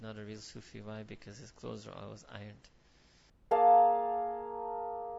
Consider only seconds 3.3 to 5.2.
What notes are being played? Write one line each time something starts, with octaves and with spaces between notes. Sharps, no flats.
A#3 G#4 F5 A5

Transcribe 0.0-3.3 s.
not a real Sufi. Why? Because his clothes are always ironed.